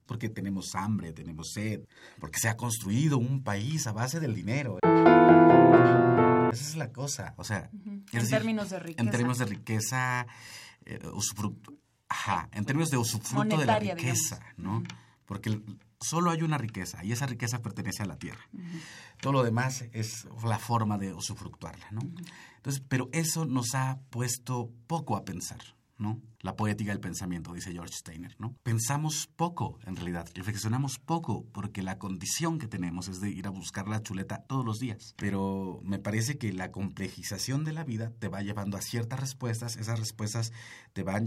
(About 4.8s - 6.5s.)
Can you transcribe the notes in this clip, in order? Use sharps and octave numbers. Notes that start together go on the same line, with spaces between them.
E3 A4
B3 F4
E3 F4
C3 F4
B2 F4
B2
B2 A4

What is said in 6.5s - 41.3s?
Esa es la cosa. O sea, en términos de riqueza. En términos de riqueza, eh, usufructo. Ajá, en términos de usufructo de la riqueza, ¿no? Porque solo hay una riqueza y esa riqueza pertenece a la tierra. Todo lo demás es la forma de usufructuarla, ¿no? Entonces, pero eso nos ha puesto poco a pensar. ¿No? La poética del pensamiento, dice George Steiner, ¿no? Pensamos poco, en realidad, reflexionamos poco, porque la condición que tenemos es de ir a buscar la chuleta todos los días. Pero me parece que la complejización de la vida te va llevando a ciertas respuestas, esas respuestas te van